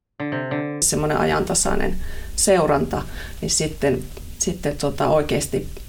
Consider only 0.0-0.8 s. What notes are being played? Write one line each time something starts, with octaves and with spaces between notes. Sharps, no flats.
D3
C3
D3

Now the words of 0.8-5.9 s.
semmoinen ajantasainen seuranta, niin sitten, sitten tota oikeasti